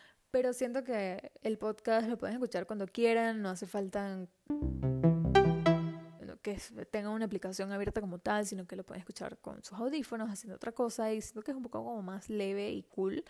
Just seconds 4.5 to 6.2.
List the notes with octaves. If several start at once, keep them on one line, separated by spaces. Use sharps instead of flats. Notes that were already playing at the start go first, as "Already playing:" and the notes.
Already playing: D4
C2
C3
E3
C2
G4 G5
E3
E3 E4 E5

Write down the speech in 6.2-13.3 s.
que tengan una aplicación abierta como tal, sino que lo pueden escuchar con sus audífonos haciendo otra cosa y siento que es un poco como más leve y cool.